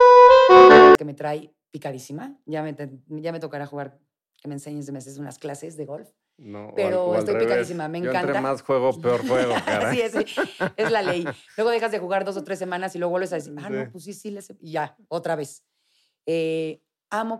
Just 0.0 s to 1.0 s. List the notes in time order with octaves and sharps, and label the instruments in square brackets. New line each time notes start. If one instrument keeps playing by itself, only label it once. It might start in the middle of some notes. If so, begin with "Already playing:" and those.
Already playing: [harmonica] B4
C5
F#4
A3 D4 F#4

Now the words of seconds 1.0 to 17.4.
que me trae picadísima. Ya me, ya me tocará jugar, que me enseñes de meses unas clases de golf. No, pero estoy picadísima, me encanta. Entre más juego, peor juego, cara. sí, es, es, la ley. Luego dejas de jugar dos o tres semanas y luego vuelves a decir, ah, no, pues sí, sí, y ya, otra vez. Eh, amo